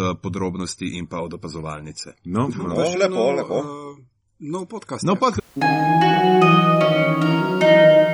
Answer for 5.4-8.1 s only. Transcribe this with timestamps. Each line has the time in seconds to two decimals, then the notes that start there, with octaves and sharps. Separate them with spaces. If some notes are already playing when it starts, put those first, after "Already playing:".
5.56 C#3
5.61 D#3 G#5
5.87 E3
6.01 F#4
6.14 F#3
6.42 E3 D#5
6.80 D#3 C#4
7.21 E3 A#4
7.41 F#3
7.60 E3 D#4
7.81 D#3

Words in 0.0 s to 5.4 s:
uh, podrobnosti in pa od opazovalnice. No, O, no. lepo, nov, lepo. Uh, nov podcast. No, pa